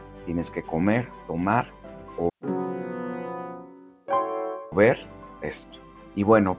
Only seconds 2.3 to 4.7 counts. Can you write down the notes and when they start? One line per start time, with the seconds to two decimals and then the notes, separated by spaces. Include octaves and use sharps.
2.43 B1 C#3 F3 F#3 B3
4.08 E4 F#4 A4 C#5 G5 C6